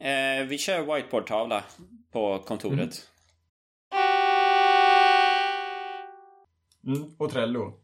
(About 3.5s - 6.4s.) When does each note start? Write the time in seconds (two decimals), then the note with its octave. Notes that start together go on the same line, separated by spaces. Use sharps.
3.93 F#4 G4